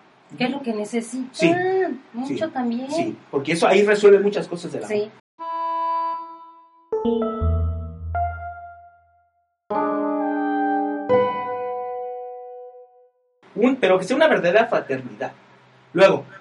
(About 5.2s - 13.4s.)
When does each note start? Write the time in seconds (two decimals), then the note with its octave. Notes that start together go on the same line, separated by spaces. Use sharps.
5.40 E4
6.92 A4
7.05 A#3
7.22 E5
7.41 E2
8.15 F5
9.70 G#3 D4
10.20 G5
11.09 B4 F#5